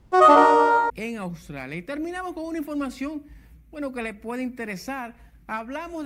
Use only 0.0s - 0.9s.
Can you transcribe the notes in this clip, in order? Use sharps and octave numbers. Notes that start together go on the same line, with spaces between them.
F#4
D#5
D4
A#4